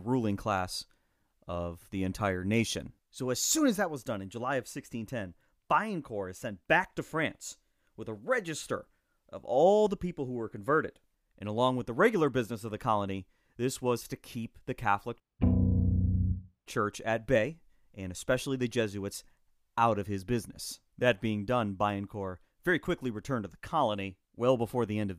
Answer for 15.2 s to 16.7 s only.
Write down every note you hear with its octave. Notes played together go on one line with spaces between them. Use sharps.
D1 B1 F#2 B3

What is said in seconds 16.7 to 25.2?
Church at bay, and especially the Jesuits, out of his business. That being done, Biencourt very quickly returned to the colony well before the end of